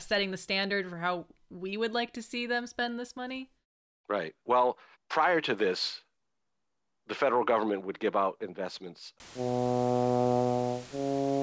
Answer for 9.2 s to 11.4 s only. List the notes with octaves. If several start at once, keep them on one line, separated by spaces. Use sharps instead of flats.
B2
C#3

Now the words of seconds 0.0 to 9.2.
setting the standard for how we would like to see them spend this money? Right. Well, prior to this, the federal government would give out investments.